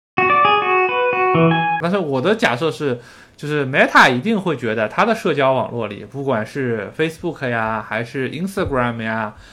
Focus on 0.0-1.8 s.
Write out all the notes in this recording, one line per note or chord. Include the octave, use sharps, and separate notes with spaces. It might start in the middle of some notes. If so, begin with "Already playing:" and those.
F#4
D5
G#4
F#4
B4
F#4
E3
G#5